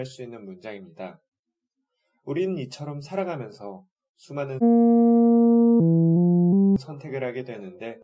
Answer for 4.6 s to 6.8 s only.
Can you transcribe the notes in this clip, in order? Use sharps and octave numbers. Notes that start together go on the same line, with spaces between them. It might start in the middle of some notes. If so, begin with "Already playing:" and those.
Already playing: A#3
E3
F3
G3